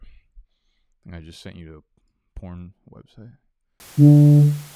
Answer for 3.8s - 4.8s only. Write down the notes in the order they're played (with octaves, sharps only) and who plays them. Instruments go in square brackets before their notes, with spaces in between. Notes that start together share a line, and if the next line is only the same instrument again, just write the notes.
[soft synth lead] D3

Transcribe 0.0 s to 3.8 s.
I think I just sent you to a porn website.